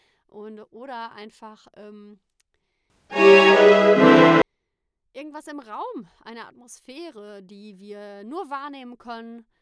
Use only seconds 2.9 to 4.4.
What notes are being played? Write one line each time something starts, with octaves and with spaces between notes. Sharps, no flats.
G3 E4 G4 C#5 G#5 A#5
G#4 B4 D#5 E5
D3 E3 C4 B4 C5 E5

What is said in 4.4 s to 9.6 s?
irgendwas im Raum, eine Atmosphäre, die wir nur wahrnehmen können